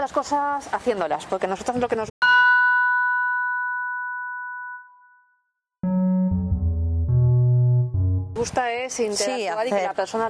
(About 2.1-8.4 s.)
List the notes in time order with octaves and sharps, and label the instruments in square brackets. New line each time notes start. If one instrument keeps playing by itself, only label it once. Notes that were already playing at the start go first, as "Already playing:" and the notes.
[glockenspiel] B5 F#6
[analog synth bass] F#3
F2
E2
B2
F#2